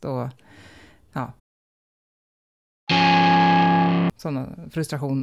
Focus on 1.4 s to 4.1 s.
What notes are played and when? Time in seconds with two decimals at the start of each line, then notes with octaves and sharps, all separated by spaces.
2.91 F3 C#4 G#5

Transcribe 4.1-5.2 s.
såna, frustration